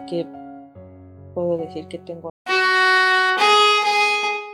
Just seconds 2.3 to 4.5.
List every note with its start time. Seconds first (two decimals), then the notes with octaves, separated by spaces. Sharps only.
2.47 F#4
3.38 G#4
3.84 G#4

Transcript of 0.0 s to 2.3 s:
que puedo decir que tengo